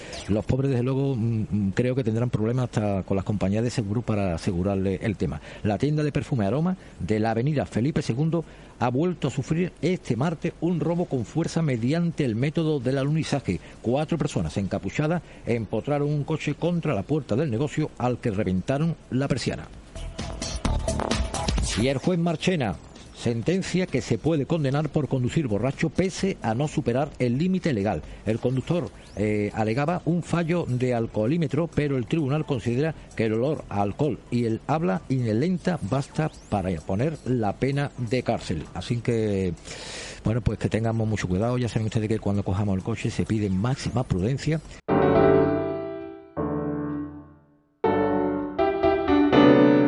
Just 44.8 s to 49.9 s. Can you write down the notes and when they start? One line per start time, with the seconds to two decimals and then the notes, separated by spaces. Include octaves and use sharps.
44.88 G1 F#2 D3 F#3 A3 G4
45.02 F#4
45.15 E4 G4
46.37 E2 D3 A3
47.84 G1 G2 F#3 F#4 A4
48.59 E4 G4
48.83 E4 G4
49.08 D4 F#4
49.32 D2 C3 F#3 A3 B3 D4